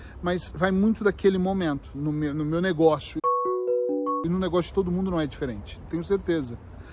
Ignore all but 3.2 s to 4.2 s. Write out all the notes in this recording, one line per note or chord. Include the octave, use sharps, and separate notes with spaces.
B4 C#6
F#4
B4
D4
C#6